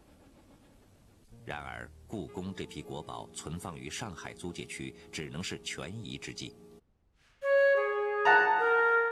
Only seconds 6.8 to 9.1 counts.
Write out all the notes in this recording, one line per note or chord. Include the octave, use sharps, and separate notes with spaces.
C#5
G#4
F#5 A5 A#5
A#4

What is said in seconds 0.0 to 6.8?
然而，故宫这批国宝存放于上海租界区，只能是权宜之计，